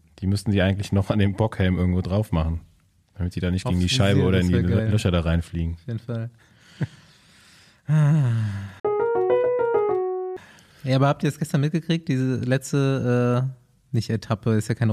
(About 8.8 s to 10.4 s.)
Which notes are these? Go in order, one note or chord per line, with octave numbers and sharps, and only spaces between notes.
G#4
A#4
F#4
B4
B4
A#4
G#4
F#4